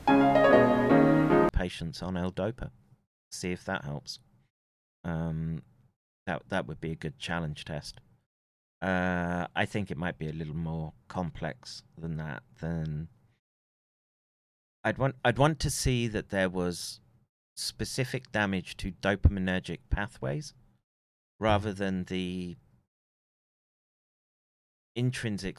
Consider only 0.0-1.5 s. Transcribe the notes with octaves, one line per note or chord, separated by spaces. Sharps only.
C#3 G#3 C#4 G#5
F5
D#5
C#5
B2 G#3 B3 D#5
D#3 A#3 C#4
F3 G#3 D#4